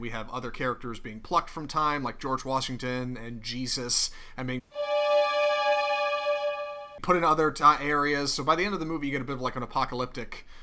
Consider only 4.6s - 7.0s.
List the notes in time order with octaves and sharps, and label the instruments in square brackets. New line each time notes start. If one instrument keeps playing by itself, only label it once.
[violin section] D5 G#5